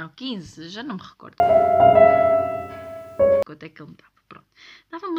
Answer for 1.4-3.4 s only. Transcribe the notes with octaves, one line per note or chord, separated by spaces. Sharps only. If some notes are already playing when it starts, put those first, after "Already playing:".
Already playing: F5
E5
F5
E5
C#5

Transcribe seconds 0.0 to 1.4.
ou 15, já não me recordo